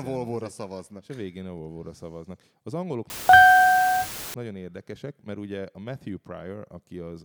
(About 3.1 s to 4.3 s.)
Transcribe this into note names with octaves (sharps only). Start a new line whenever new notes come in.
F#5 G6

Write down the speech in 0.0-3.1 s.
Volvo-ra szavaznak. És a végén a Volvo-ra szavaznak. Az angolok